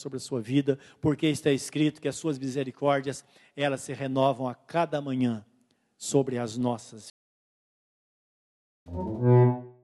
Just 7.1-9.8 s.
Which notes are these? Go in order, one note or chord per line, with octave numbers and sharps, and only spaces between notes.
F2
F#3
A2
G#2
B2